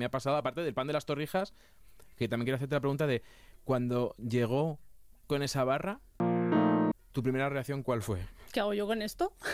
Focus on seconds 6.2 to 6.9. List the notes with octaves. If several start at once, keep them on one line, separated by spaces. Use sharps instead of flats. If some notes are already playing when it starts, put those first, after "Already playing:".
Already playing: A#2 F3 A#3
A#2 F3 A3 D#4